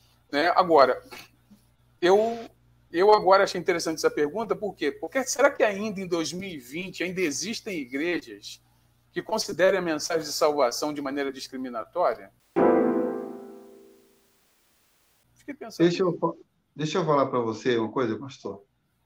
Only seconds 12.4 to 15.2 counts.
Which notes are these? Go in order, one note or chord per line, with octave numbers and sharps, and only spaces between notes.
A3 B3 C4 E4 F4 G4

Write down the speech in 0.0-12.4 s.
Né? Agora, eu, eu agora achei interessante essa pergunta, por quê? Porque será que ainda em 2020 ainda existem igrejas que considerem a mensagem de salvação de maneira discriminatória?